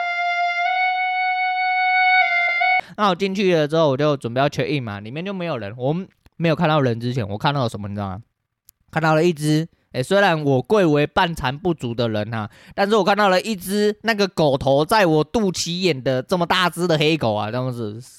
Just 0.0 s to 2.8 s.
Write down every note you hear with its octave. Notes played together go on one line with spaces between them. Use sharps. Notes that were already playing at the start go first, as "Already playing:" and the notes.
Already playing: F5
F#5
F5
F5
F#5